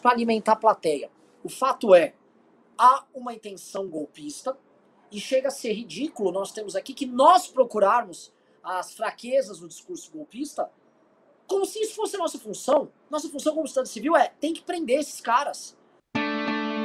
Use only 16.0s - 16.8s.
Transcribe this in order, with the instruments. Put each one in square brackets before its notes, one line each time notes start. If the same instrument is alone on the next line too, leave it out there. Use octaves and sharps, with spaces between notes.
[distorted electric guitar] A3 [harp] D4
[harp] D4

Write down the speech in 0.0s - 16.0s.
para alimentar a plateia. O fato é, há uma intenção golpista e chega a ser ridículo nós temos aqui que nós procurarmos as fraquezas do discurso golpista como se isso fosse a nossa função. Nossa função como Estado Civil é tem que prender esses caras.